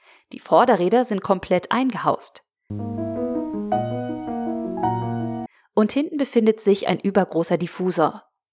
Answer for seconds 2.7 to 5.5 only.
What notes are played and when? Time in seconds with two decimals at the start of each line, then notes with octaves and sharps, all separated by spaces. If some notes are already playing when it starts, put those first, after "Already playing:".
Already playing: G#2
2.79 A#3
2.98 E4
3.16 B3
3.35 D#4
3.53 G#3
3.72 A#2 D#5 F#5
3.90 B3
4.09 D#4
4.27 A#3
4.46 E4
4.65 F#3
4.77 G#5
4.83 A#2 F#5 A#5
5.02 A#3
5.20 E4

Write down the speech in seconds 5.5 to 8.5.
Und hinten befindet sich ein übergroßer Diffusor.